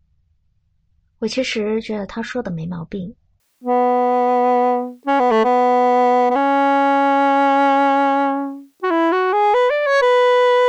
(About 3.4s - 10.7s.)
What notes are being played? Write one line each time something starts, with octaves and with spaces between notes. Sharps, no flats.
B3
C#4
B3
A3
B3
B3
C#4
F#4
E4
F#4
G#4
B4
D5
C#5
B4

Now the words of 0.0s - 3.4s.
我其实觉得他说的没毛病。